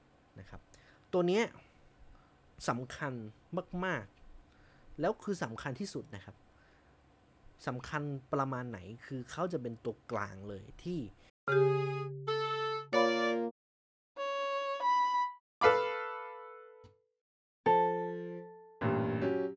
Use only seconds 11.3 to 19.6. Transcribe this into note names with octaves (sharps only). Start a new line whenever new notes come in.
C#3 G4 G#4
A4
A#3 F4 C#5 D5 B5
C#5
B5
A4 B4 F5 B5 D6
F3 A4
A1 G2 A#2
F#3 C#4 G4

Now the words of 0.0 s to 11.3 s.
นะครับตัวนี้สำคัญมากๆ แล้วคือสำคัญที่สุดนะครับสำคัญประมาณไหนคือเขาจะเป็นตัวกลางเลยที่